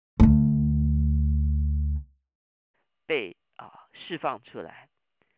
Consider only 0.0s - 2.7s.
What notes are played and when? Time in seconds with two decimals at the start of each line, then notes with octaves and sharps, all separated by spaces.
0.20 D2 A3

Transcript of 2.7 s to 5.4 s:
被啊释放出来